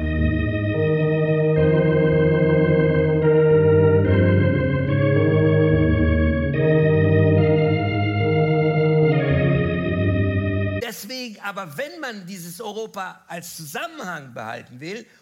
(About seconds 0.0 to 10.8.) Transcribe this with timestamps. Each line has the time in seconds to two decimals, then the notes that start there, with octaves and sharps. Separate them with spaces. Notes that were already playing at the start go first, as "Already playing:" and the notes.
Already playing: D#2 D#5
0.18 G#2
0.46 G#2
0.74 D#3
1.01 D#3
1.28 D#3
1.56 F2 C5
1.85 D#3
2.12 F2
2.40 D#3
2.68 D#3
2.94 D#3
3.22 D#3 A#4
3.50 G2
3.78 G2
4.05 F2 C5
4.33 C#3
4.60 C#3
4.88 G#2 C#5
5.16 D#3
5.43 G#2
5.71 D#2
5.99 D#2
6.27 C#3
6.54 D#3 D#5
6.82 G2
7.09 D#3
7.36 D#3 F5
7.56 F5
7.65 G#2
7.92 G#2
8.20 D#3
8.48 D#3
8.75 D#3
9.02 C#3 F5
9.12 D#5
9.19 C#5
9.28 F2 D#5
9.59 F2
9.85 G2
10.13 G2
10.41 G2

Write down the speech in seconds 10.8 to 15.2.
deswegen, aber wenn man dieses Europa als Zusammenhang behalten will,